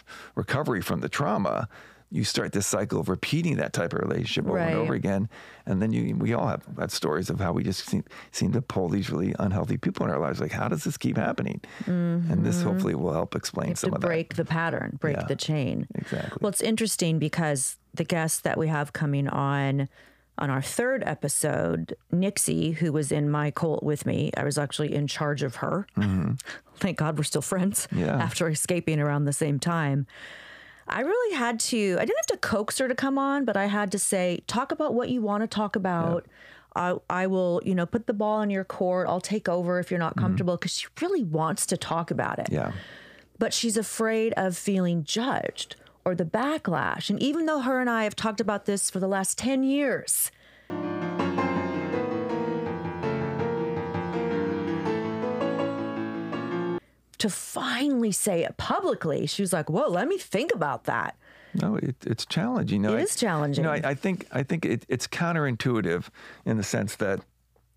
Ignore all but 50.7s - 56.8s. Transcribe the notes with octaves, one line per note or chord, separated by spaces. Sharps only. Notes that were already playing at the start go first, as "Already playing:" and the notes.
Already playing: G#2 F3 D4 D5
G#2
F3
F#2 C#4 C#5
F#2 C4 C5
F#2
D#3
A2 B3 B4
A2
E3 A#3 A#4
E3
F2
F2
C#3 A3 A4
F2
F2 A#3 A#4
E3
F2
F2
E3 A#3 A#4
G2
E3
E3
A2 A3 A4
A2
E3 B3 B4
E3 C#4 C#5
A2 C#4 C#5
A2
A2
E3
A#2 C#4 C#5
F3